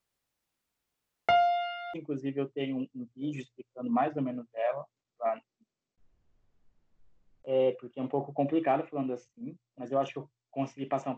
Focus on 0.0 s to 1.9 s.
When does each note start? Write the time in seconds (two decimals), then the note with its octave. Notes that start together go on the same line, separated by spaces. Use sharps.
1.29 F5